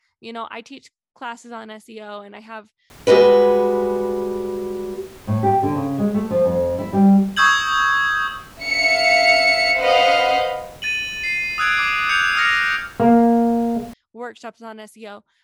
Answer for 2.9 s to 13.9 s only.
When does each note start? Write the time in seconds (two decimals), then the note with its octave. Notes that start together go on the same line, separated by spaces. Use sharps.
3.07 G3 G#3 F#4 B4
5.27 A2
5.43 G4
5.63 D3
5.75 C#3
5.98 G#3
6.14 A3
6.30 F3
6.44 F2
6.79 E4
6.93 G3
7.37 C#6 D#6 E6 G6 G#6 F#7
8.62 E5 F5 C#7
9.78 B4 C5 D#5 F5 F#5
10.82 A6 D#7 F#7
11.24 C7
11.58 D#6 E6 F#6 G#6 D7
11.78 D6
12.09 F#6 G6 C#7 F7
12.35 D#6 F6 A#6 C#7
13.00 A#3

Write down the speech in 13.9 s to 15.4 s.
workshops on SEO,